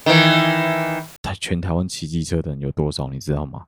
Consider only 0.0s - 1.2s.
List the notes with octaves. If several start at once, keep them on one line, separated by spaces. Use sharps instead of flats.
D#3 E3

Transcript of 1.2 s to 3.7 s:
台全台湾骑机车的人有多少，你知道吗？